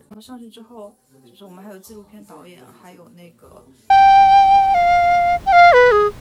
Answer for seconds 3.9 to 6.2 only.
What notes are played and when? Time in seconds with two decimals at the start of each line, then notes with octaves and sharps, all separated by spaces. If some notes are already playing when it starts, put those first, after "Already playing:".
Already playing: G5
4.74 F5
5.46 G5
5.52 F5
5.73 B4
5.92 G#4